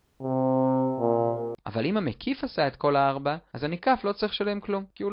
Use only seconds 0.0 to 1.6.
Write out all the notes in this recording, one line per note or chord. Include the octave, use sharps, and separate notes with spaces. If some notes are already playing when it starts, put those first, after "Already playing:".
C3
A#2